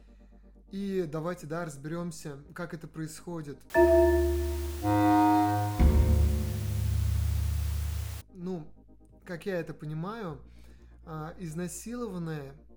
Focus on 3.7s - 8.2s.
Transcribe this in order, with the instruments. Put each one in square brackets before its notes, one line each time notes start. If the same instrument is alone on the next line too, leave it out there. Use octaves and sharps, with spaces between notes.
[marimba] D2 E4 F4 E5 A#5 A6
[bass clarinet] G#2
[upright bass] D2 G#2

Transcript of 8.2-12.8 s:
Ну, как я это понимаю, а, изнасилованное